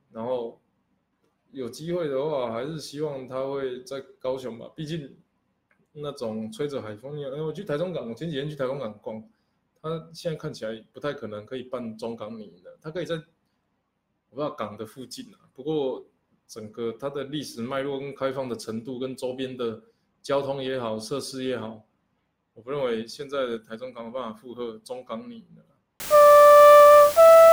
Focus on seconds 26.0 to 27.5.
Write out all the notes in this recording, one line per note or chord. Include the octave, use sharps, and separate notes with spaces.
D5
E5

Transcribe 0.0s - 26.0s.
然后。有机会的话，还是希望他会在高雄吧。毕竟那种吹着海风一样。哎，我去台中港，我前几天去台中港逛，他现在看起来不太可能可以办中港米的。他可以在我不知道港的附近啊。不过整个它的历史脉络跟开放的程度，跟周边的交通也好，设施也好，我不认为现在的台中港有办法负荷中港米的。